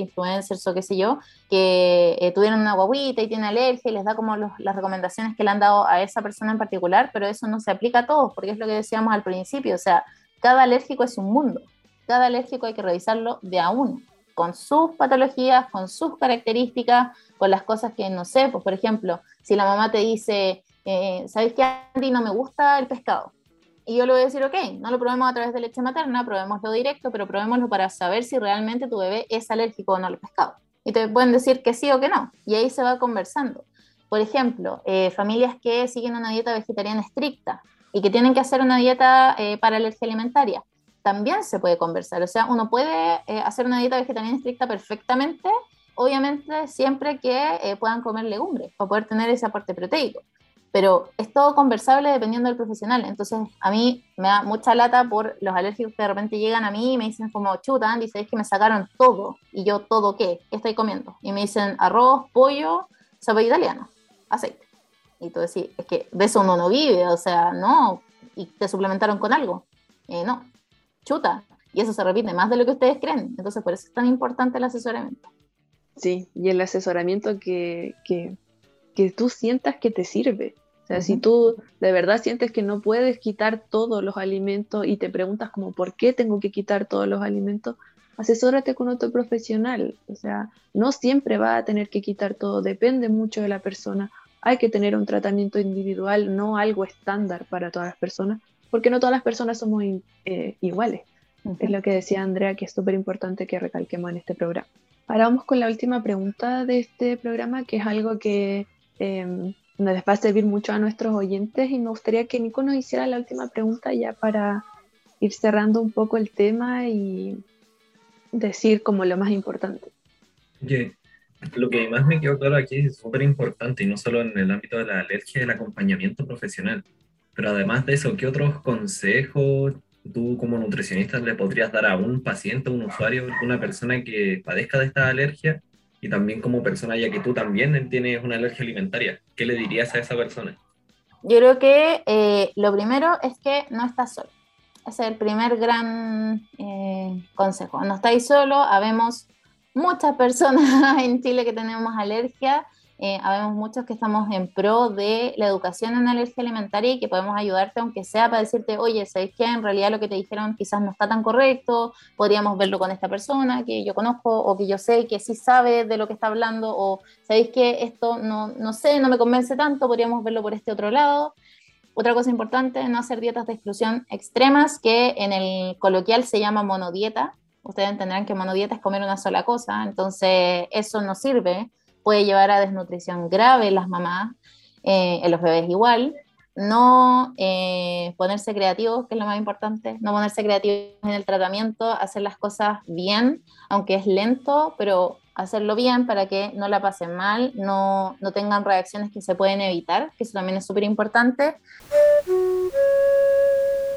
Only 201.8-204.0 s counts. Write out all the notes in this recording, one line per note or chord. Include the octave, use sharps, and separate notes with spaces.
D5
F#4
C#5